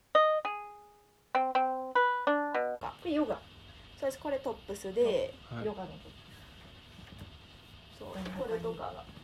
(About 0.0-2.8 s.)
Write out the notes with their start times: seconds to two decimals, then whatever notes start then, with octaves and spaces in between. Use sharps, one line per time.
0.15 D#5
0.45 G#4
1.35 C4
1.55 C4
1.95 B4
2.27 D4
2.54 B2